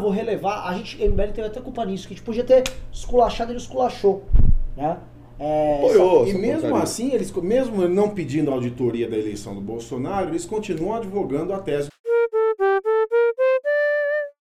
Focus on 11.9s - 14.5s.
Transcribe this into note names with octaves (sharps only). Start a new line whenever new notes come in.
A#4
A4
G4
A4
A#4
C5
D5